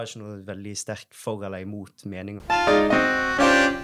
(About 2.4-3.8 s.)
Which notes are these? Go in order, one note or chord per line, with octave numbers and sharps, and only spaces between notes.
F4 A5
G#3 D#4 D5
C4 F#4 D#5
C#4 D4 F4 G4 C5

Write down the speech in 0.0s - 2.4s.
ikke noe veldig sterk for eller imot mening